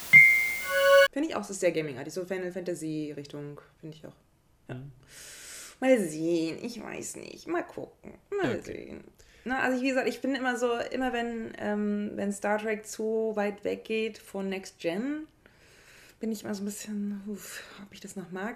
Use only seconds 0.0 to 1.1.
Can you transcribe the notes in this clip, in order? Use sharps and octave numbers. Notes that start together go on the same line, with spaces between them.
C7 C#7
C#5 F#6